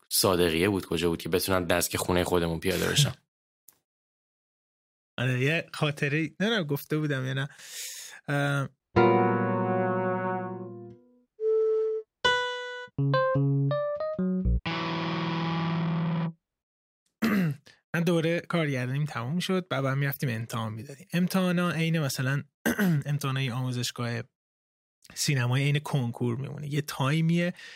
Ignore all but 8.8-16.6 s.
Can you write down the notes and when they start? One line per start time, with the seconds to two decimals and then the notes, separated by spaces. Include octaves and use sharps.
8.96 A#2 F#3 G3 B3 F4 A#4 F5
11.40 A4
12.25 B4
12.99 C#3
13.14 C5
13.35 C#3
13.71 D5
14.00 D#5
14.19 F#3
14.45 A#1
14.67 E3 F#3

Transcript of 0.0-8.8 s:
صادقیه بود کجا بود که بتونم دست خونه خودمون پیاده بشم آره یه خاطره نه گفته بودم یا نه.